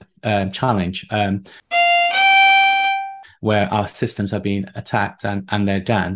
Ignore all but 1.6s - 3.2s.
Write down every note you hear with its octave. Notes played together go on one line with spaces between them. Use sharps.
F5
G5